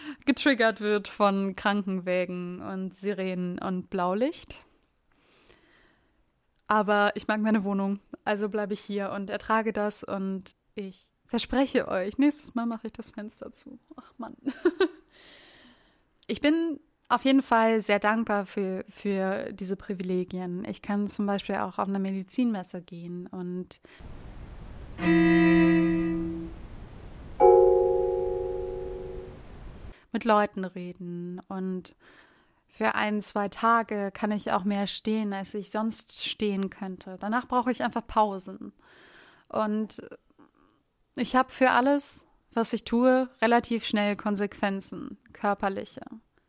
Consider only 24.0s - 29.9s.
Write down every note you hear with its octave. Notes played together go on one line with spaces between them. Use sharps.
F3 E4
F#4 G4 A#4 C5 F#5 G#5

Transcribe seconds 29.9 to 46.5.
mit Leuten reden und für ein, zwei Tage kann ich auch mehr stehen, als ich sonst stehen könnte. Danach brauche ich einfach Pausen. Und ich habe für alles was ich tue, relativ schnell Konsequenzen, körperliche.